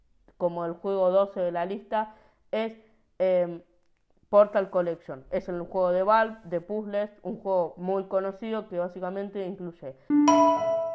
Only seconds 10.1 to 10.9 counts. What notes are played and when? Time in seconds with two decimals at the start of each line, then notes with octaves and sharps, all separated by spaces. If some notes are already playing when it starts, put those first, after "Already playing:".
Already playing: D4
10.28 E5 B5
10.57 E5